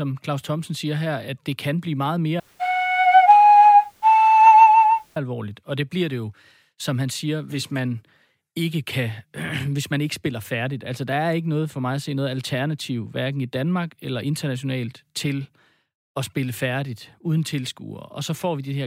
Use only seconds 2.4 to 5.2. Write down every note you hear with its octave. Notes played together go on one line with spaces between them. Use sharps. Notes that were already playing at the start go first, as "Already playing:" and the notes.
F#5
G#5
A5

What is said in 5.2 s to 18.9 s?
alvorligt. Og det bliver det jo, som han siger, hvis man ikke kan, øh, hvis man ikke spiller færdigt. Altså, der er ikke noget for mig at se noget alternativ, hverken i Danmark eller internationalt, til at spille færdigt uden tilskuere. Og så får vi de her